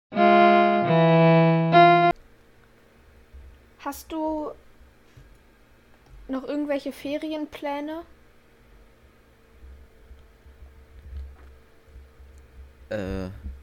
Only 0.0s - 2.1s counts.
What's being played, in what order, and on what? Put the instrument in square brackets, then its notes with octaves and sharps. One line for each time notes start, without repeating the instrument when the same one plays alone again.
[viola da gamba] G#3 F4
E3
F4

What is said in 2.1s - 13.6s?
hast du noch irgendwelche Ferienpläne? Äh,